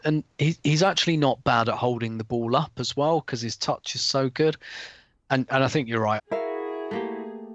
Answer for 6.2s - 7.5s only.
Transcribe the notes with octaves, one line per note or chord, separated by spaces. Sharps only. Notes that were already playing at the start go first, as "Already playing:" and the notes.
E4 F#4 G#4 A#4 E5 F5
A3 A#3 G4